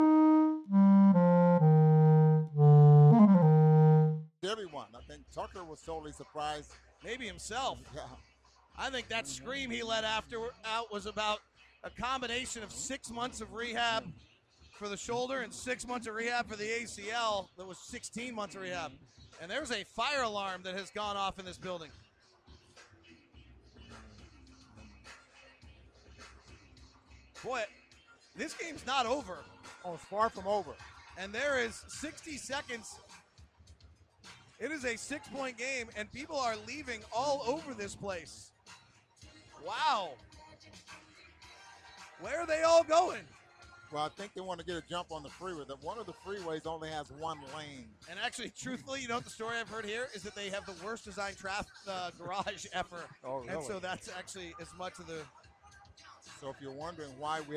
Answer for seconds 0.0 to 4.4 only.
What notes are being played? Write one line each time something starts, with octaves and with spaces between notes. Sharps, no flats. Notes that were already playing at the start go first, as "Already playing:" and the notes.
Already playing: D#4
G3
F3
D#3
D3
A#3
G#3
G3
F3
D#3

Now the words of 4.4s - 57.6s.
everyone. I think Tucker was totally surprised. Maybe himself. Yeah. I think that scream he let after out was about a combination of six months of rehab for the shoulder and six months of rehab for the ACL. That was 16 months of rehab. And there's a fire alarm that has gone off in this building. Boy, this game's not over. Oh, it's far from over. And there is 60 seconds. It is a six point game, and people are leaving all over this place. Wow. Where are they all going? Well, I think they want to get a jump on the freeway. That one of the freeways only has one lane. And actually, truthfully, you know what the story I've heard here is that they have the worst designed traffic uh, garage ever. Oh, really? And so that's actually as much of the. So if you're wondering why we